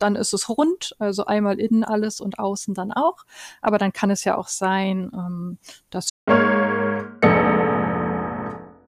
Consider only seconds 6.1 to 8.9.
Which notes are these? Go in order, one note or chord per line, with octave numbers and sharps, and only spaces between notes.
G#2 A#3 C#5 F6
F1 A#1 G#2 A4 C#7